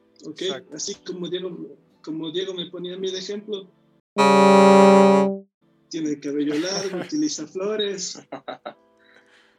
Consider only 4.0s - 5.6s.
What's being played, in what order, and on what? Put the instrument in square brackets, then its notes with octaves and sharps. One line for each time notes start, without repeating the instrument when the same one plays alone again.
[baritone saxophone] C#3 [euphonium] G3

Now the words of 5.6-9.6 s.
tiene el cabello largo, utiliza flores.